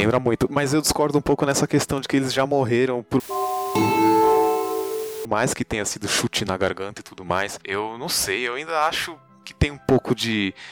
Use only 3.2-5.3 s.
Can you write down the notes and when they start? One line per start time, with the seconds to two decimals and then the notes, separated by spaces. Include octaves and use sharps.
3.29 G4 D#5 F#5 C6
3.75 E4 A4
4.22 G4 D#5 F#5 C6
4.69 A4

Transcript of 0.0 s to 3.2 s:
Lembra muito, mas eu discordo um pouco nessa questão de que eles já morreram, por